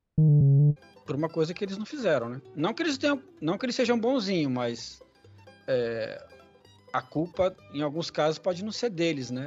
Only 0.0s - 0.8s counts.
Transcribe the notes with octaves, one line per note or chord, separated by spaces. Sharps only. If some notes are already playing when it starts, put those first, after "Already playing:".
D#3
D3
C#3
D3